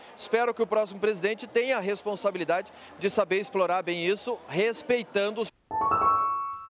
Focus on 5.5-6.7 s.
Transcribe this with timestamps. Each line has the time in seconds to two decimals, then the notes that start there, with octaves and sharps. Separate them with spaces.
5.71 A5
5.81 C#6
5.91 E6
6.01 C#6